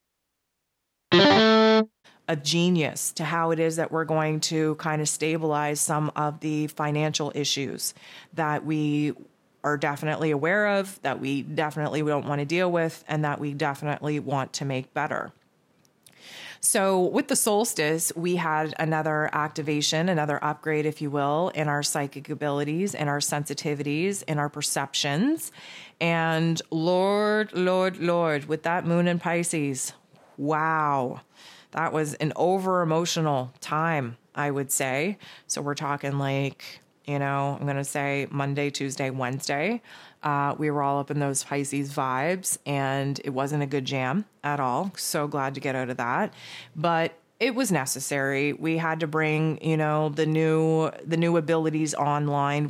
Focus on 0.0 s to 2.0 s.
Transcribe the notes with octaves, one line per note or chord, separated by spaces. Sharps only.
F3
G3
D4
G4
A3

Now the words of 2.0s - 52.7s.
of genius to how it is that we're going to kind of stabilize some of the financial issues that we are definitely aware of, that we definitely don't want to deal with, and that we definitely want to make better. So, with the solstice, we had another activation, another upgrade, if you will, in our psychic abilities, in our sensitivities, in our perceptions. And Lord, Lord, Lord, with that moon in Pisces, wow, that was an over emotional time, I would say. So, we're talking like, you know, I'm going to say Monday, Tuesday, Wednesday. Uh, we were all up in those Pisces vibes, and it wasn't a good jam at all. So glad to get out of that. But it was necessary. We had to bring, you know, the new the new abilities online.